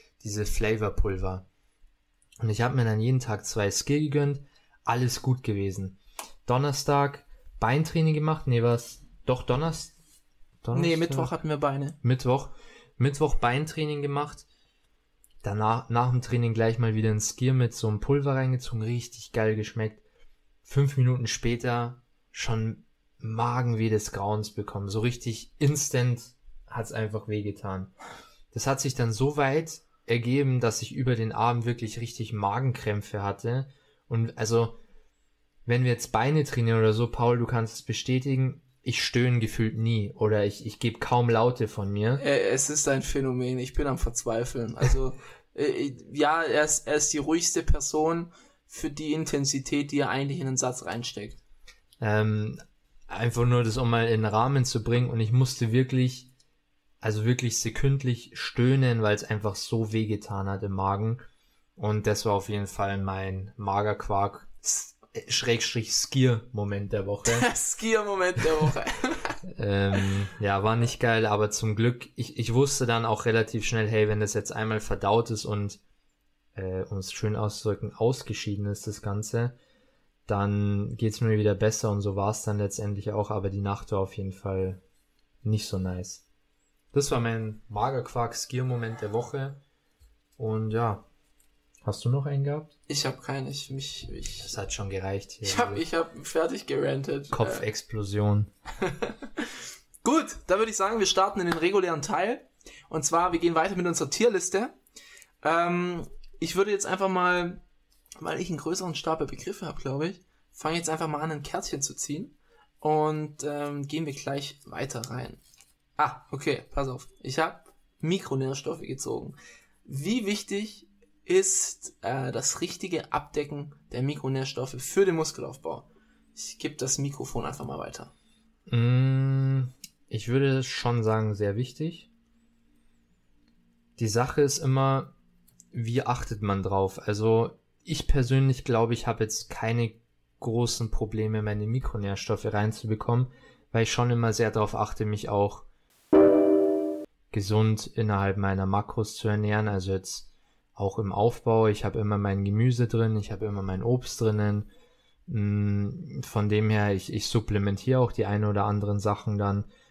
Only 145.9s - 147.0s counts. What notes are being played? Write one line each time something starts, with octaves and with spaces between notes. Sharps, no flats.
D#4 G4 B4 D5 E5